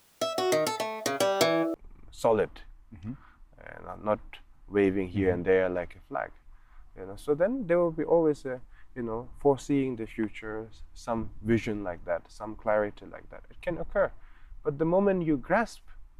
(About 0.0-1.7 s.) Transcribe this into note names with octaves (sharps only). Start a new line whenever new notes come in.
E5
F#4
D#3
A4
A3
C#3
G3
E3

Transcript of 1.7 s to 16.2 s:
solid mm-hmm. and not waving here mm-hmm. and there like a flag. You know, so then there will be always a, you know, foreseeing the future, some vision like that, some clarity like that. It can occur, but the moment you grasp